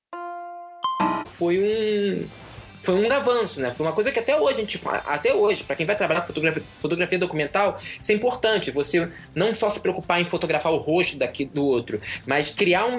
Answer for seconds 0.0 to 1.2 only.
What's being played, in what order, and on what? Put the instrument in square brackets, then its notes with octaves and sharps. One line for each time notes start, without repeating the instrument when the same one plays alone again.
[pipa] F4
[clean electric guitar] C6
[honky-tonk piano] B1 [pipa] G#3 D4 E4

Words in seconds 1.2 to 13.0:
foi um foi um avanço, né? Foi uma coisa que até hoje, gente, até hoje, para quem vai trabalhar com fotografia, fotografia documental, isso é importante. Você não só se preocupar em fotografar o rosto daqui do outro, mas criar um